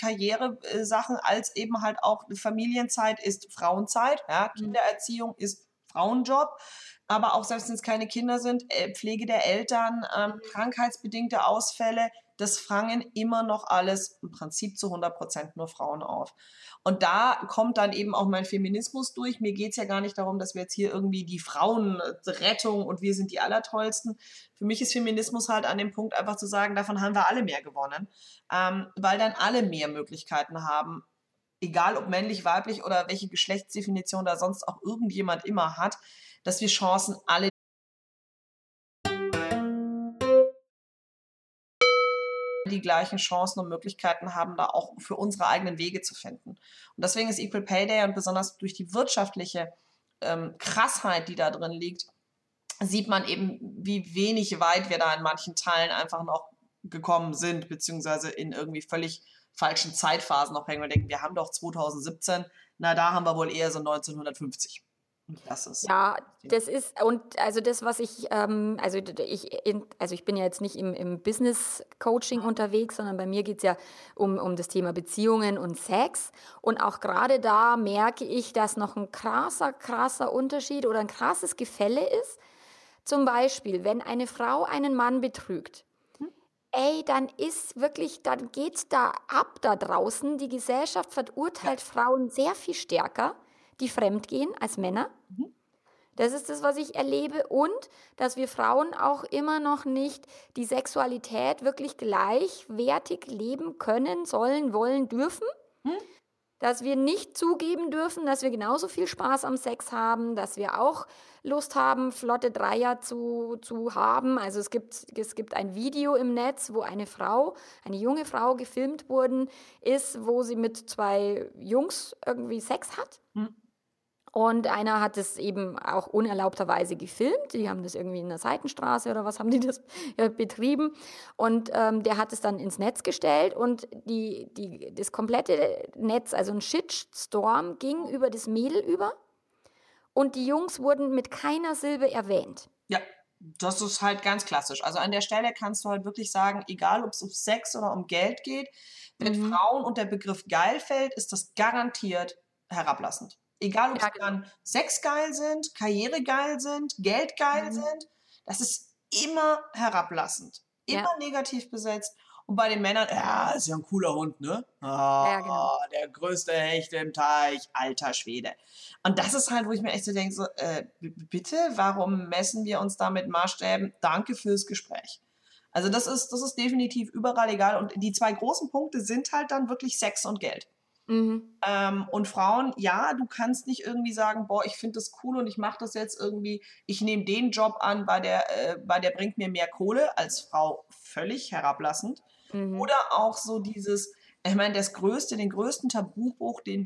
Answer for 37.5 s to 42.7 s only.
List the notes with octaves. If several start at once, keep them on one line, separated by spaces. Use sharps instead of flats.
G4
E3
A#3
C4
B4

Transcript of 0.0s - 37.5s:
Karrieresachen, als eben halt auch Familienzeit ist Frauenzeit, ja, mhm. Kindererziehung ist Frauenjob. Aber auch selbst wenn es keine Kinder sind, äh, Pflege der Eltern, ähm, krankheitsbedingte Ausfälle, das fangen immer noch alles im Prinzip zu 100 Prozent nur Frauen auf. Und da kommt dann eben auch mein Feminismus durch. Mir geht's ja gar nicht darum, dass wir jetzt hier irgendwie die Frauenrettung und wir sind die Allertollsten. Für mich ist Feminismus halt an dem Punkt einfach zu sagen, davon haben wir alle mehr gewonnen, ähm, weil dann alle mehr Möglichkeiten haben, egal ob männlich, weiblich oder welche Geschlechtsdefinition da sonst auch irgendjemand immer hat, dass wir Chancen, alle